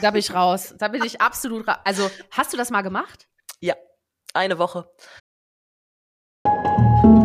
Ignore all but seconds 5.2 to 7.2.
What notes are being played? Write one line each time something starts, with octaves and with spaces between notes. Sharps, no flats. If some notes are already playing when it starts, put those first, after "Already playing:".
G#5
G#5
D#1
A3